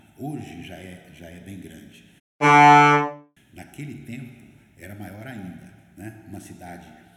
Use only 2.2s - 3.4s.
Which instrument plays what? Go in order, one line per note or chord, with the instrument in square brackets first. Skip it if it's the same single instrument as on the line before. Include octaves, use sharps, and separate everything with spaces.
[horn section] D3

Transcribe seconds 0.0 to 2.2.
hoje já é, já é bem grande.